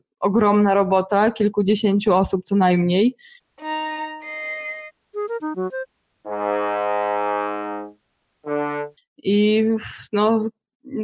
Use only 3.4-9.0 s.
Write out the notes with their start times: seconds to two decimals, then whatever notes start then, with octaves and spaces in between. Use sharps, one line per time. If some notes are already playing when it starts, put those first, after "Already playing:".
3.61 D#4 A#5
4.22 D#5 C7
5.14 G#4
5.29 A#4
5.41 D#4
5.56 F#3
5.72 C5
6.26 G#2
8.45 D3